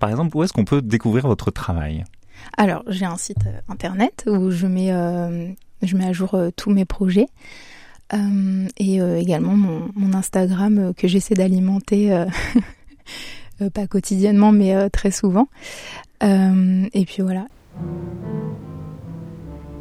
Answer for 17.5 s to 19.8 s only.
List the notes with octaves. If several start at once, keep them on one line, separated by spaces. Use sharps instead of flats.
E2 A#2 D#3 F3 F#3
D#3 E3 G3 A3 C4
F#1 F2 G#2 D#3 C4
C#2 G#2 C3 E3
C#2 D3